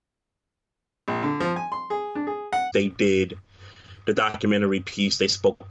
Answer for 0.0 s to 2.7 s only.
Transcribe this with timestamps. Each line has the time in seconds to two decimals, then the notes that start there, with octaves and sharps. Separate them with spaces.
1.08 A#1
1.22 D3
1.40 F3
1.56 G#5
1.72 C6
1.90 G#4
2.15 D4
2.27 G#4
2.53 F#5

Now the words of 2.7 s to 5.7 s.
they did the documentary piece, they spoke